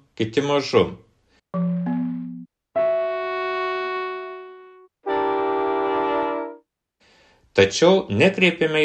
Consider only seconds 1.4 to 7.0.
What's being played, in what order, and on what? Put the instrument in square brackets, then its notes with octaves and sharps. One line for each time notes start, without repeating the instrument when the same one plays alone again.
[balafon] F3
B3
[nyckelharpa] F#4 [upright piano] E5
[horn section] D4 E4 A#4 [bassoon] G4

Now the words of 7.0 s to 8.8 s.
Tačiau nekreipiame